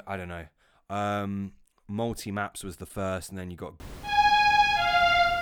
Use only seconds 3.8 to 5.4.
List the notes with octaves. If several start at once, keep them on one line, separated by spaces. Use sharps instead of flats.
G#5
F5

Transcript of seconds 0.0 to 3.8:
I don't know. Um, Multi Maps was the first, and then you got